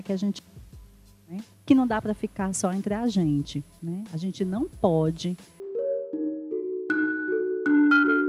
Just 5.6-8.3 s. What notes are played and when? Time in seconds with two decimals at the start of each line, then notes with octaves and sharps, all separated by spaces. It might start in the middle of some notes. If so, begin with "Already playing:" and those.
Already playing: G4
5.75 A#4 C#5
6.13 D#4
6.51 F#4 A4
6.90 D#4 F#6
7.28 F#4 A4
7.66 D4 F#6
7.91 F6
8.04 F#4 A4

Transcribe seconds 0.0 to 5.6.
que a gente né? que não dá para ficar só entre a gente, né? A gente não pode